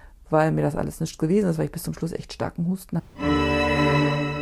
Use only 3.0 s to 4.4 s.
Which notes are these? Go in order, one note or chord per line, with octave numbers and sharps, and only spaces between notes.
D#2 D3 B5 E6